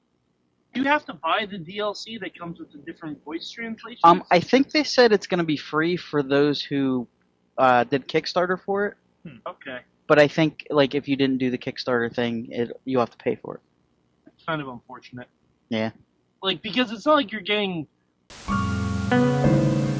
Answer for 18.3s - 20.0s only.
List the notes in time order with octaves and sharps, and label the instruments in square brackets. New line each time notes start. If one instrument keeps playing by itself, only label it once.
[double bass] F2 [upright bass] A2 G3 [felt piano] C#6 D6 F6
[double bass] C#3 [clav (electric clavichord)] B3
[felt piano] G#1 A2 C5 [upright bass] G3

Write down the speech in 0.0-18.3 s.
You have to buy the DLC that comes with the different voice translations. Um, I think they said it's going to be free for those who uh, did Kickstarter for it. okay, But I think like if you didn't do the Kickstarter thing, it you have to pay for it. it's kind of unfortunate. Yeah. Like because it's not like you're getting